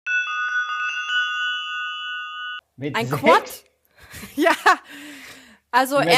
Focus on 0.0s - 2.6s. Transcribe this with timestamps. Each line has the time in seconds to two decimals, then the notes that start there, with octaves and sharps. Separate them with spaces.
0.07 F#6 E7
0.27 D#6
0.49 F#6
0.69 D#6
0.80 E7
0.89 F#6 F7
1.09 F#6 F#7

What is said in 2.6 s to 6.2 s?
mit Ein sechs? Quad? Ja. Also Moment.